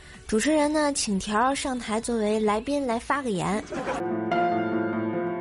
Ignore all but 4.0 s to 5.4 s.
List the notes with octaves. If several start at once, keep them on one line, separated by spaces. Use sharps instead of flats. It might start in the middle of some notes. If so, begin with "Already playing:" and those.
Already playing: A2 F3 F#5
A2
F3 F5
A2
A2
A2
F3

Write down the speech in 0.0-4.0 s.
主持人呢请条上台作为来宾来发个言，